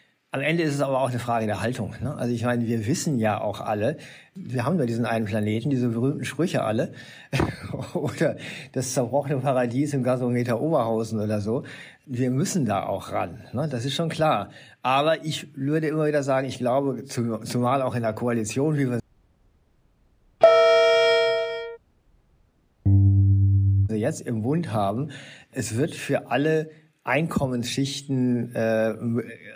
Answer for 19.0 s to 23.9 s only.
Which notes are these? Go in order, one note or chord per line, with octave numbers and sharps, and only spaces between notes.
A#4 E5
G2